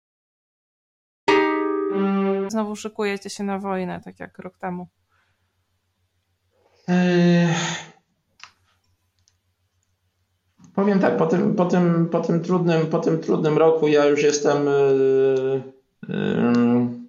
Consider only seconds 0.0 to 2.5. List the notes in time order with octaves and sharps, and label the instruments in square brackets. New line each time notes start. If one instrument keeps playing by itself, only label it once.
[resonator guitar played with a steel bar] D#4 G4 G#4
[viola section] G3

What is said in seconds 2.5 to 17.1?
znowu szykujecie się na wojnę, tak jak rok temu? Yy, powiem tak, po tym, po, tym, po, tym trudnym, po tym trudnym roku ja już jestem yy, yy,